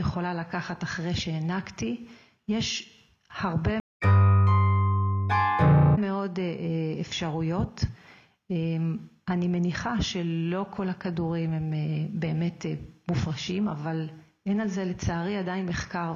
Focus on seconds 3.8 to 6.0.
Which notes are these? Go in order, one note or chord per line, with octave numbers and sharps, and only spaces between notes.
G2 D#6 A#6 D7
C6
F#5 G#5 A5 C6 D6
F2 B2 D3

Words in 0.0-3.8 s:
יכולה לקחת אחרי שהענקתי. יש הרבה